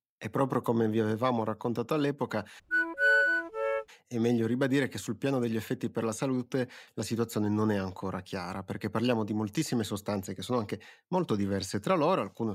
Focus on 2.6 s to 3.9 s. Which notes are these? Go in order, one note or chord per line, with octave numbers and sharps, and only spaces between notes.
E4 F#6
A4 C#5 F#6
E4
A4 C#5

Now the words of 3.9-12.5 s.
è meglio ribadire che sul piano degli effetti per la salute la situazione non è ancora chiara, perché parliamo di moltissime sostanze che sono anche molto diverse tra loro, alcune